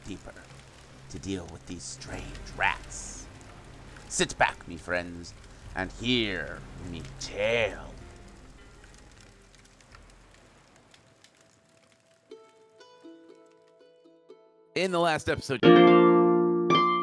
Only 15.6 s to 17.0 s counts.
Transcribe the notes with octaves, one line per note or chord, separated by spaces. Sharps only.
F3 A#3 D4 A#4
C5
F5
C6 D6